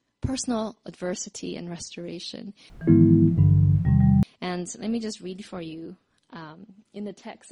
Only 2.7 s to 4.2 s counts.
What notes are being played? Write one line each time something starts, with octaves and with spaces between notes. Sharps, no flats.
E3
G#2 D#3 F3 G#3 B3 E4
A1 G2 D3
E2 C3 D#3 G3
G3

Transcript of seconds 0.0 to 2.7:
personal adversity and restoration.